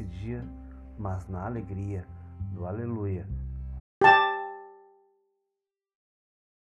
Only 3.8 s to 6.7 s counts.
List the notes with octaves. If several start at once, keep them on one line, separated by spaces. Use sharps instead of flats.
G4 A5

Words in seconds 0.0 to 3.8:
dia, mas na alegria do Aleluia,